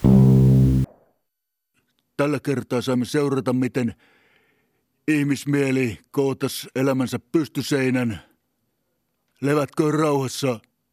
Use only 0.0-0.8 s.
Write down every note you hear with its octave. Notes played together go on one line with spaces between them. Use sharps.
C2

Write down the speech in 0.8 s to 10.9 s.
Tällä kertaa saamme seurata, miten ihmismieli kootas elämänsä pystyseinän. Levätkö rauhassa?